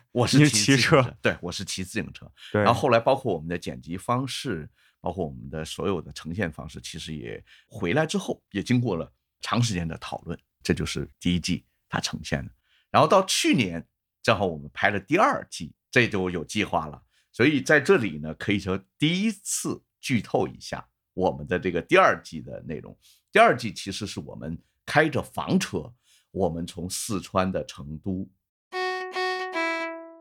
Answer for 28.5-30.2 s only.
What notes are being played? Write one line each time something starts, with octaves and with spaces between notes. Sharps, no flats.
F#4
F#4
E4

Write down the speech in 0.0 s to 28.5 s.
我是骑车，对我是骑自行车。对，然后后来包括我们的剪辑方式，包括我们的所有的呈现方式，其实也回来之后也经过了长时间的讨论，这就是第一季它呈现的。然后到去年，正好我们拍了第二季，这就有计划了。所以在这里呢，可以说第一次剧透一下我们的这个第二季的内容。第二季其实是我们开着房车，我们从四川的成都